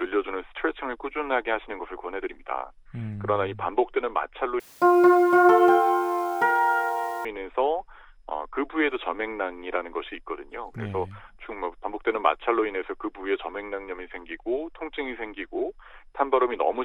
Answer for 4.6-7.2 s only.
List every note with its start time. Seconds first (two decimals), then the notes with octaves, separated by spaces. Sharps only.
4.82 F4
5.04 F4
5.33 F4
5.49 A4
5.68 G5
6.41 A#4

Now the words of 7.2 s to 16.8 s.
인해서 어, 그 부위에도 점액낭이라는 것이 있거든요. 그래서 네. 뭐 반복되는 마찰로 인해서 그 부위에 점액낭염이 생기고 통증이 생기고 탄바람이 너무